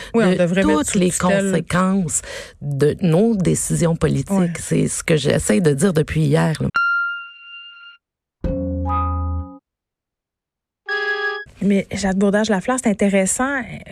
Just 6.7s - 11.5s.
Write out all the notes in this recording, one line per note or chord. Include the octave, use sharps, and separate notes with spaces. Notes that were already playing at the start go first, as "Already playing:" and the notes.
F6
E2 F#3 C#4 C5
G#5 B5 D#6
G4 G#4 G#6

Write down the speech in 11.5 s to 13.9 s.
Mais Jacques Bourdage-Lafleur, c'est intéressant, euh,